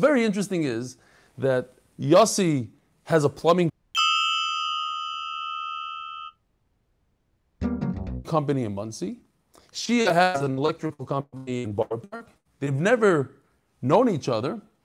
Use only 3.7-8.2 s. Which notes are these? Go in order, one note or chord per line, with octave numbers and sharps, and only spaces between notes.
D#6 E6 E7 G7
D#2 G3 A#3 B3
C#3 F3 F#3 A#3
C#2 F#2
B1